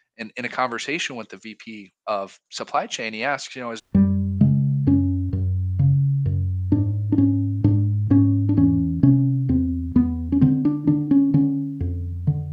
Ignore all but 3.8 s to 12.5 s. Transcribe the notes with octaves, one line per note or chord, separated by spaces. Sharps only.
F#2 G3
C#3 G#3
F#2 C#4
F#2
C#3
F#2
G#2 D4
D4
G#2 C#4
G#2 D4
G#2 C#4
D4
E2 C#4
C3 C#4
E2 C4
E2 B3
C#4
D3 C4
D4
D3 D4
C#4
D3 C#4
F2
D3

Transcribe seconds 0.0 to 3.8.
And in a conversation with the VP of supply chain, he asks, you know, is